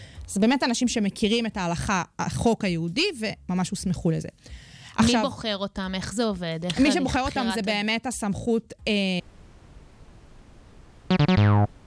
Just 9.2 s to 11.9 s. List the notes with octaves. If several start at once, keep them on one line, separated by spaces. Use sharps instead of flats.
F#3
D3
F#3
G#2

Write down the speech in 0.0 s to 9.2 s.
זה באמת אנשים שמכירים את ההלכה, החוק היהודי, וממש הוסמכו לזה. מי בוחר אותם? איך זה עובד? איך מי שבוחר אותם זה באמת הסמכות, אה,